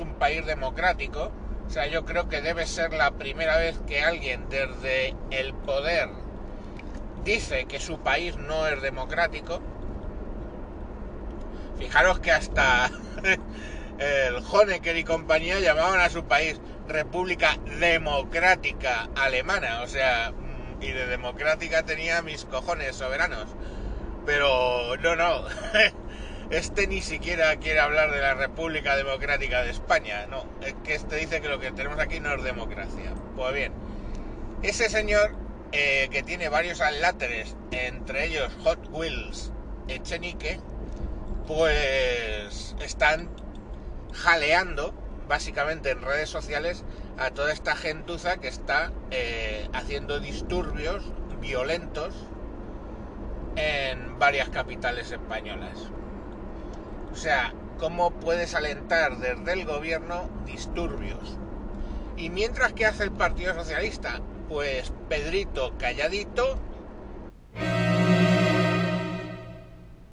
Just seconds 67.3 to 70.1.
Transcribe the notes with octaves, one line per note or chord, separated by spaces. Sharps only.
A#1 F3 F#3 D#4 D#5 E5